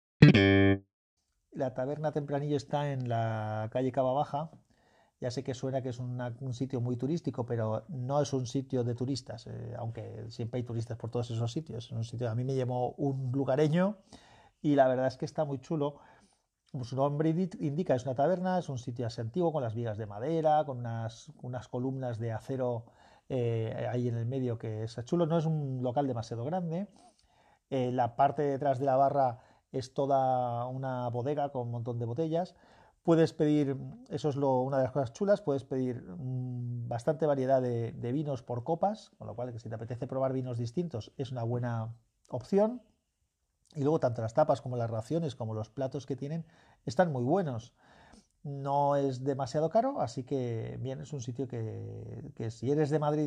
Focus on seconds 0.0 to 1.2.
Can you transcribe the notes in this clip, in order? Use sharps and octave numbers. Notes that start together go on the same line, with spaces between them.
D3
F#3
G2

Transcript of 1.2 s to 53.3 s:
La Taberna Tempranillo está en la calle Cava Baja. Ya sé que suena que es un sitio muy turístico, pero no es un sitio de turistas, eh, aunque siempre hay turistas por todos esos sitios. A mí me llevó un lugareño y la verdad es que está muy chulo. Como su nombre indica, es una taberna, es un sitio así antiguo con las vigas de madera, con unas, unas columnas de acero eh, ahí en el medio que es chulo. No es un local demasiado grande. Eh, la parte detrás de la barra es toda una bodega con un montón de botellas. Puedes pedir, eso es lo, una de las cosas chulas, puedes pedir mm, bastante variedad de, vinos por copas, con lo cual que si te apetece probar vinos distintos es una buena opción. Y luego tanto las tapas como las raciones como los platos que tienen están muy buenos. No es demasiado caro, así que bien, es un sitio que, si eres de Madrid